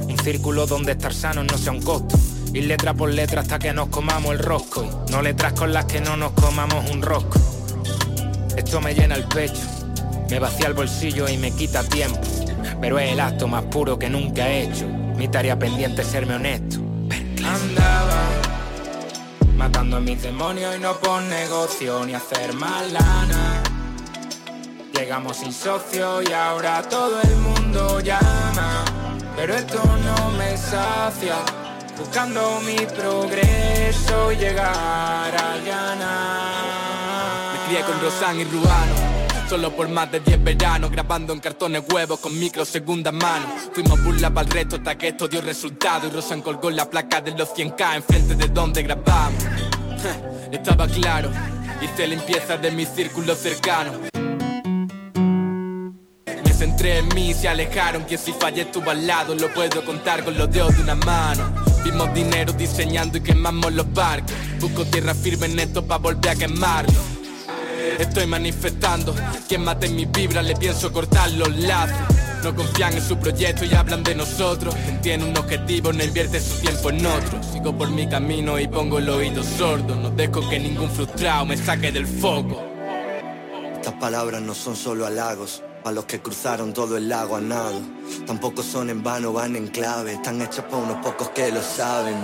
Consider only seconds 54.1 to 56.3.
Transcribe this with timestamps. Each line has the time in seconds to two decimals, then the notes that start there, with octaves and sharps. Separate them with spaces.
54.14 D2 C#3 E3 A#3
54.40 B3
54.64 F#3
54.89 G3
55.15 G2 D#3 F#3